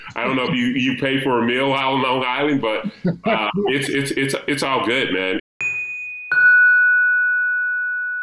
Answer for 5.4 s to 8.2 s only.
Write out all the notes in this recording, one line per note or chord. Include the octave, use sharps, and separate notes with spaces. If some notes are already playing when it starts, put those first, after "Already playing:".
D#7
F#6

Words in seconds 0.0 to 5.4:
I don't know if you, you pay for a meal out on Long Island, but uh, it's it's it's it's all good, man.